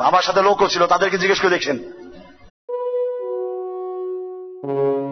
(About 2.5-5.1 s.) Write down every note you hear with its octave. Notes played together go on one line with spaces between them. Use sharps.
B4
F#4
C#3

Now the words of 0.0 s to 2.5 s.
আমার সাথে লোকও ছিল, তাদেরকে জিজ্ঞেস করে দেখছেন।